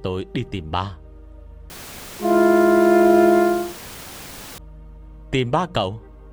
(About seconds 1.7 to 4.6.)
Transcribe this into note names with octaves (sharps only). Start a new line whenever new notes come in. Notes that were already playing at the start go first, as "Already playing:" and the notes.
G#3 E4 F4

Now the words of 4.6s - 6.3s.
Tìm ba cậu?